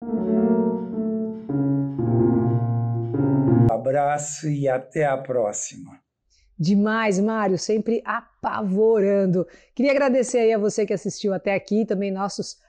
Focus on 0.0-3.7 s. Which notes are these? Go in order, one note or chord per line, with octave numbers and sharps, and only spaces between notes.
A#3
A3
F#3
A3
A#3
A3
C#3
A#2
C3
A#2
A#2
C#3
C3
C3
A#2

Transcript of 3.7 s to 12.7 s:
abraço e até a próxima. Demais, Mário, sempre apavorando. Queria agradecer aí a você que assistiu até aqui, também nossos